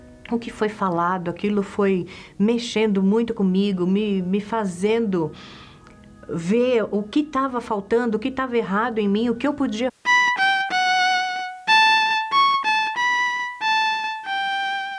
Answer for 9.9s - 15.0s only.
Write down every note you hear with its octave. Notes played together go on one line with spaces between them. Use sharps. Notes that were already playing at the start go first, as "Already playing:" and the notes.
B5
G5
F#5
A5
C#6
A5
B5
A5
G5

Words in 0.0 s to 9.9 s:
o que foi falado, aquilo foi mexendo muito comigo, me, me fazendo ver o que estava faltando, o que estava errado em mim, o que eu podia